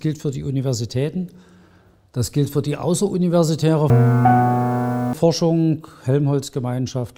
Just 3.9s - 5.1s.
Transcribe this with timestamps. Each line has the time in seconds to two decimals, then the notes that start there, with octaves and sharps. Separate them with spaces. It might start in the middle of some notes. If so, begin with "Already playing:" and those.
Already playing: B2 A#3
4.25 F#5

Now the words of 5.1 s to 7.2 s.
Forschung, Helmholtz-Gemeinschaft,